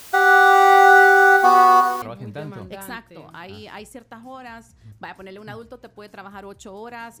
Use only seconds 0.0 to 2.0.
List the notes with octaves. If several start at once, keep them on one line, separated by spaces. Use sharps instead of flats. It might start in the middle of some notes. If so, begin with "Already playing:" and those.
G4 F#5
B3 F#4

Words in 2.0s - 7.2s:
trabajen Muy tanto. demandante. Exacto, hay, hay ciertas horas, vaya a ponerle un adulto te puede trabajar 8 horas